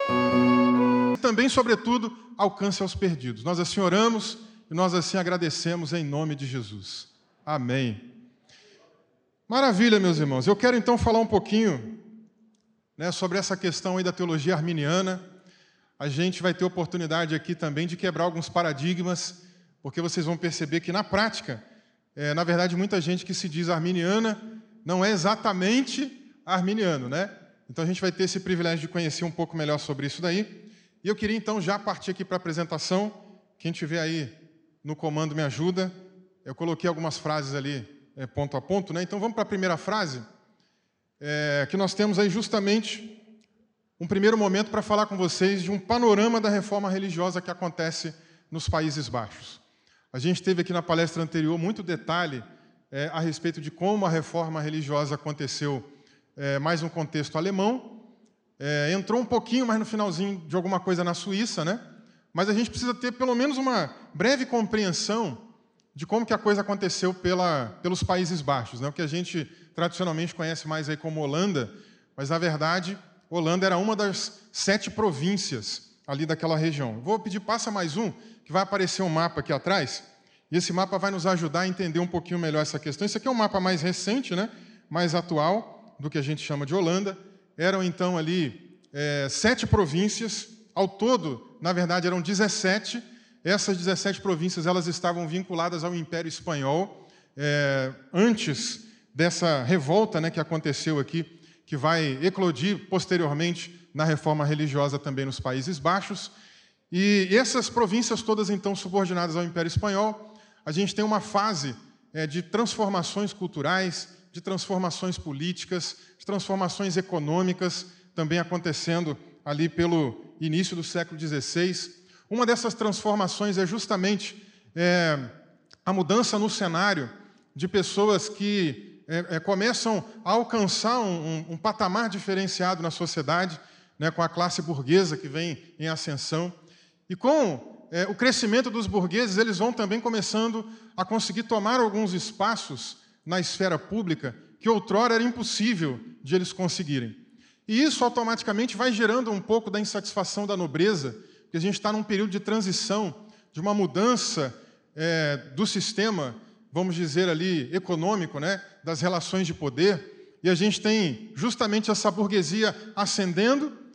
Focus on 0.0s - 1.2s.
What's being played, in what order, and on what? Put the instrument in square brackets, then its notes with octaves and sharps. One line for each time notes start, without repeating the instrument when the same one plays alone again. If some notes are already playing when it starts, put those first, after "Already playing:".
Already playing: [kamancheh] C#5
[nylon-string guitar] B2
B2
[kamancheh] B4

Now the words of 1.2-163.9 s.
também, sobretudo, alcance aos perdidos. Nós assim oramos e nós assim agradecemos em nome de Jesus. Amém. Maravilha, meus irmãos. Eu quero então falar um pouquinho né, sobre essa questão aí da teologia arminiana. A gente vai ter oportunidade aqui também de quebrar alguns paradigmas, porque vocês vão perceber que na prática, é, na verdade, muita gente que se diz arminiana não é exatamente arminiano, né? Então a gente vai ter esse privilégio de conhecer um pouco melhor sobre isso daí. E eu queria então já partir aqui para a apresentação. Quem tiver aí no comando me ajuda. Eu coloquei algumas frases ali é, ponto a ponto, né? Então vamos para a primeira frase, é, que nós temos aí justamente um primeiro momento para falar com vocês de um panorama da reforma religiosa que acontece nos Países Baixos. A gente teve aqui na palestra anterior muito detalhe é, a respeito de como a reforma religiosa aconteceu é, mais no contexto alemão. É, entrou um pouquinho mais no finalzinho de alguma coisa na Suíça, né? mas a gente precisa ter pelo menos uma breve compreensão de como que a coisa aconteceu pela, pelos Países Baixos, né? o que a gente tradicionalmente conhece mais aí como Holanda, mas na verdade Holanda era uma das sete províncias ali daquela região. Vou pedir passa mais um, que vai aparecer um mapa aqui atrás, e esse mapa vai nos ajudar a entender um pouquinho melhor essa questão. Esse aqui é um mapa mais recente, né? mais atual do que a gente chama de Holanda. Eram então ali é, sete províncias, ao todo na verdade eram 17. Essas 17 províncias elas estavam vinculadas ao Império Espanhol é, antes dessa revolta né, que aconteceu aqui, que vai eclodir posteriormente na reforma religiosa também nos Países Baixos. E essas províncias todas então subordinadas ao Império Espanhol, a gente tem uma fase é, de transformações culturais, de transformações políticas, de transformações econômicas também acontecendo ali pelo início do século XVI. Uma dessas transformações é justamente é, a mudança no cenário de pessoas que é, é, começam a alcançar um, um, um, patamar diferenciado na sociedade, né, com a classe burguesa que vem em ascensão. E com é, o crescimento dos burgueses, eles vão também começando a conseguir tomar alguns espaços na esfera pública que outrora era impossível de eles conseguirem. E isso automaticamente vai gerando um pouco da insatisfação da nobreza, porque a gente está num período de transição, de uma mudança é, do sistema, vamos dizer ali, econômico, né, das relações de poder, e a gente tem justamente essa burguesia ascendendo